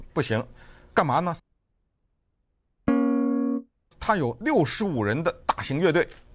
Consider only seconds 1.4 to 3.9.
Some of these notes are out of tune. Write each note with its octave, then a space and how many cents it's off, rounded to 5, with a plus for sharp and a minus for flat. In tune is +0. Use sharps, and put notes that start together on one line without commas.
A#3 +35 C#4 +0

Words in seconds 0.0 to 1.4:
不行。干嘛呢？